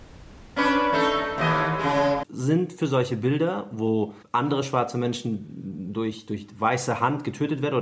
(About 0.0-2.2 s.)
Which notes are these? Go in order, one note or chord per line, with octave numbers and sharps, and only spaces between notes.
C#4 D4 B4
A3 D#4 A4
D#2 E3 D#5
C#3 G#3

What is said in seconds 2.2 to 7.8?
sind für solche Bilder, wo andere schwarze Menschen durch, durch weiße Hand getötet werden oder